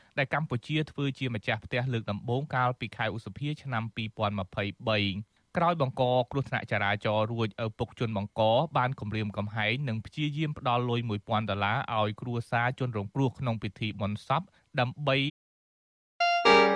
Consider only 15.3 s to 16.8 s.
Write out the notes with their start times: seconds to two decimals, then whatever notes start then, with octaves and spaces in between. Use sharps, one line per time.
16.20 F5
16.45 G3 C#4 G4 G#4 A#4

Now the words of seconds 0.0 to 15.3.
ដែលកម្ពុជាធ្វើជាម្ចាស់ផ្ទះលើកដំបូងកាលពីខែឧសភាឆ្នាំ2023ក្រោយបង្កគ្រោះថ្នាក់ចរាចរណ៍រួចឪពុកជនបង្ក បានគម្រាមកំហែងនិងព្យាយាមផ្ដល់លុយ1000ដុល្លារឲ្យគ្រួសារជនរងគ្រោះក្នុងពិធីបុណ្យសព ដើម្បី